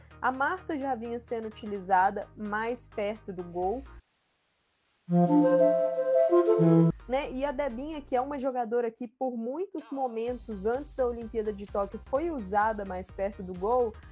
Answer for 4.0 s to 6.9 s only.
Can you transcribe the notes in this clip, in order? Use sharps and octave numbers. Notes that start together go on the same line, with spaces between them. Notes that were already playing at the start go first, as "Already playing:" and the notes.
F3
D4
C5
E5
C5
E5
F4
A4
E3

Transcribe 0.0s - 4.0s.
A Marta já vinha sendo utilizada mais perto do gol,